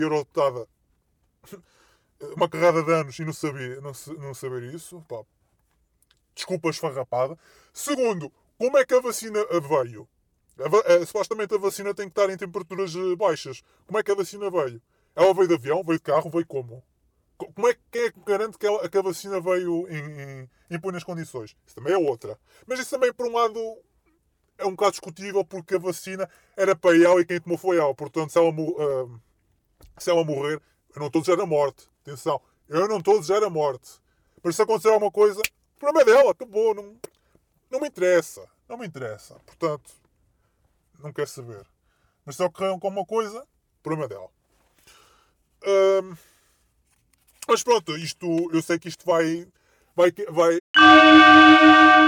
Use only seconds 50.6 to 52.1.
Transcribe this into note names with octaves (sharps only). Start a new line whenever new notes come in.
D#4 F#5 D6 G6 F#7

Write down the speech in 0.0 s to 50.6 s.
eurodeputada uma carrada de anos e não, sabia, não, não saber isso, pá, desculpa esfarrapada. Segundo, como é que a vacina veio? Eh, supostamente a vacina tem que estar em temperaturas eh, baixas. Como é que a vacina veio? Ela veio de avião, veio de carro, veio como? Co- Como é que quem é que garante que, ela- que a vacina veio em, em, em condições? Isso também é outra. Mas isso também, por um lado, é um bocado discutível porque a vacina era para ela e quem tomou foi ela. Portanto, se ela, ah, se ela morrer, eu não estou a desejar a morte. Atenção, eu não estou a desejar a morte. Mas se acontecer alguma coisa, o problema é dela, acabou. Não, não me interessa. Não me interessa. Portanto, não quero saber. Mas se ocorreram com coisa, o problema é dela. Ahm, mas pronto, isto, eu sei que isto vai, vai, vai,